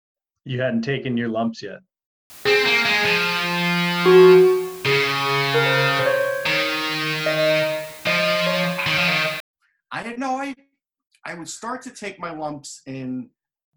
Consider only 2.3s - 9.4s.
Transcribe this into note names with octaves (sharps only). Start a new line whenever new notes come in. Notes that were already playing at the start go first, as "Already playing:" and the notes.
C4 G#4
A#3
G#3
F3
F#4
C#3 G#4
A#4
C5
C5
C#5
D#3
D#5
F3 D#5
C#5
D#3
F3
D#3